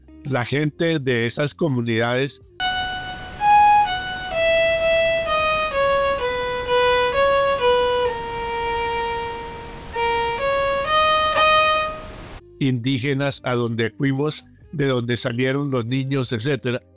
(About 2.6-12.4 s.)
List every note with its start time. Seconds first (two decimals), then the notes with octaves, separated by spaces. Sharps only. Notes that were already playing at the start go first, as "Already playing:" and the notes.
Already playing: F#5
3.42 G#5
3.88 F#5
4.35 E5
4.82 E5
5.28 D#5
5.74 C#5
6.21 B4
6.68 B4
7.15 C#5
7.62 B4
8.09 A#4
9.96 A#4
10.42 C#5
10.88 D#5
11.36 D#5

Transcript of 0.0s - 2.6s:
la gente de esas comunidades